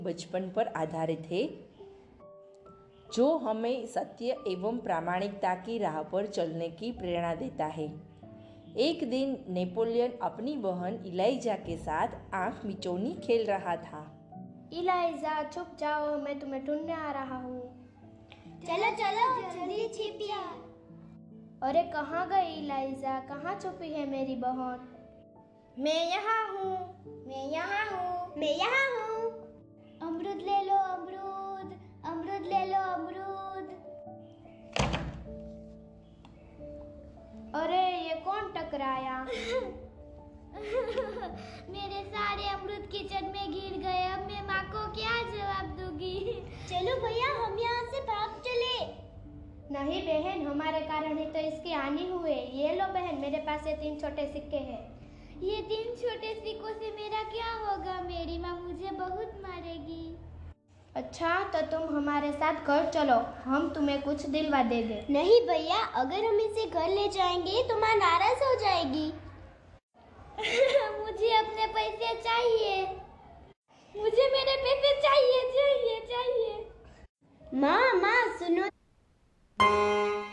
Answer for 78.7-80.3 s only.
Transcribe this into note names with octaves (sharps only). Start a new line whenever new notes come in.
G#3 C6